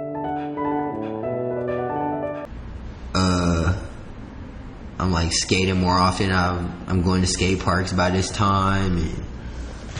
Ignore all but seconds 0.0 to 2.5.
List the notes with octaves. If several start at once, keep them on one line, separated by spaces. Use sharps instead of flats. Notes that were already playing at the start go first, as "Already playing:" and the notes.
Already playing: D3 E5
A5
F#5
D3 B5
A5
F#5
A5
A2
B2 E5
B4
D5
D5
F#5
D3 A5
F#5
A5
E5
D5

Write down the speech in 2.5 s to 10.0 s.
Uh, I'm like skating more often. I'm I'm going to skate parks by this time, and